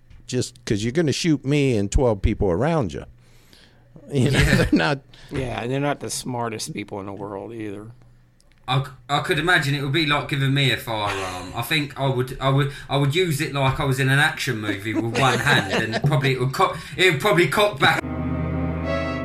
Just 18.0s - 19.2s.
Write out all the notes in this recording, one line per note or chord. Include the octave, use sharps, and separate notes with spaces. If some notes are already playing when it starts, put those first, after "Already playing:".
Already playing: E2 C3 D#3
C#5 E5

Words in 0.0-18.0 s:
just because you're going to shoot me and 12 people around you. You know, they're not. yeah, and they're not the smartest people in the world either. I, I could imagine it would be like giving me a firearm. I think I would I would I would use it like I was in an action movie with one hand, and probably it would co- it would probably cock back